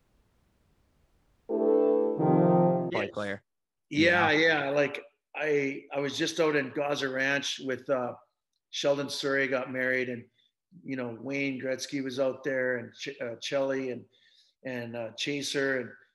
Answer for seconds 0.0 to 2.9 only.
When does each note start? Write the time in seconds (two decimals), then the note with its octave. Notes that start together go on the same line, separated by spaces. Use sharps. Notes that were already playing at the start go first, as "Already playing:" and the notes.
1.50 A3 D4 E4 G4 A4 B4
2.17 C3 D#3 F3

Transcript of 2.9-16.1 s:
play Yeah. player. yeah, yeah. Like I, I was just out in Gozzer Ranch with uh, Sheldon Souray got married, and you know Wayne Gretzky was out there, and Ch- uh, Chelly and and uh, Chaser and